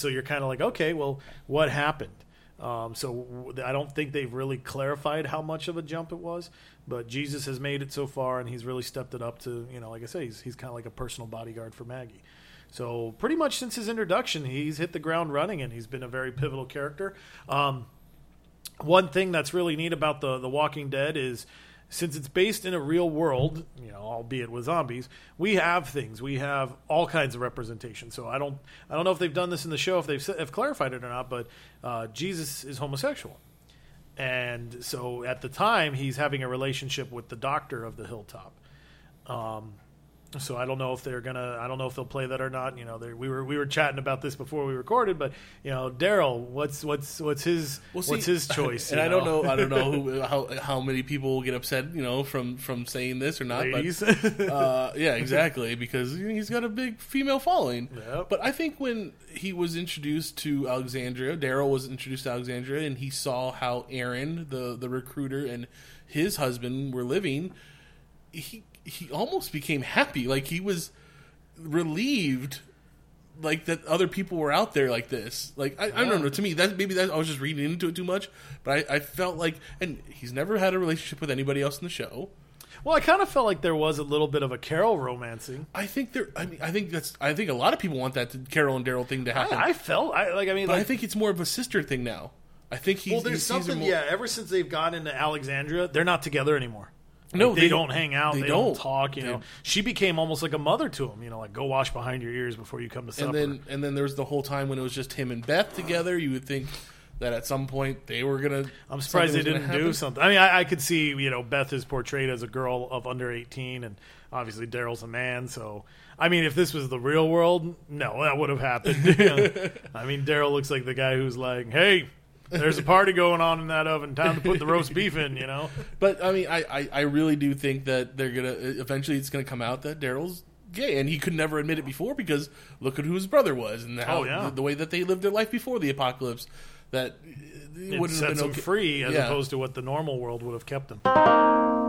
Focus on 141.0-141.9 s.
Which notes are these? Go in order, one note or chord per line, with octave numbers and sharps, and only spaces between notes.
C4
D#4
A#3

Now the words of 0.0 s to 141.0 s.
So you're kind of like, okay, well, what happened? Um, so I don't think they've really clarified how much of a jump it was, but Jesus has made it so far, and he's really stepped it up to you know, like I say, he's he's kind of like a personal bodyguard for Maggie. So pretty much since his introduction, he's hit the ground running, and he's been a very pivotal character. Um, one thing that's really neat about the the Walking Dead is since it's based in a real world, you know, albeit with zombies, we have things. We have all kinds of representation. So I don't I don't know if they've done this in the show, if they've have clarified it or not, but uh, Jesus is homosexual. And so at the time, he's having a relationship with the doctor of the hilltop. Um, so I don't know if they're gonna. I don't know if they'll play that or not. You know, we were we were chatting about this before we recorded, but you know, Daryl, what's what's what's his Well, what's his choice? And I don't know. I don't know who, how how many people will get upset, you know, from from saying this or not. ladies. But uh, yeah, exactly, because he's got a big female following. Yep. But I think when he was introduced to Alexandria, Daryl was introduced to Alexandria, and he saw how Aaron, the the recruiter, and his husband were living. He he almost became happy, like he was relieved like that other people were out there like this. Like I, I don't know. To me, that maybe that I was just reading into it too much. But I, I felt like, and he's never had a relationship with anybody else in the show. Well, I kind of felt like there was a little bit of a Carol romancing. I think there. I mean, I think that's. I think a lot of people want that to, Carol and Daryl thing to happen. I, I felt I like. I mean, but like, I think it's more of a sister thing now. I think he's. well, there's sees her something. more- Yeah, ever since they've gone into Alexandria, they're not together anymore. No, Like, they, they- don't hang out. they They, don't. don't. talk. You They- know, she became almost like a mother to him. You know, like go wash behind your ears before you come to supper. And then and then there was the whole time when it was just him and Beth together. You would think that at some point they were gonna. I'm surprised they didn't do something. I mean, I, I could see you know Beth is portrayed as a girl of under 18, and obviously Daryl's a man. So I mean, if this was the real world, no, that would have happened. I mean, Daryl looks like the guy who's like, "Hey, there's a party going on in that oven. Time to put the roast beef in." You know? But I mean, I, I, I really do think that they're gonna eventually it's gonna come out that Daryl's gay, and he could never admit it before because look at who his brother was and oh, how Oh, yeah. the, the way that they lived their life before the apocalypse. That it It wouldn't have been okay. free as Yeah. opposed to what the normal world would have kept them.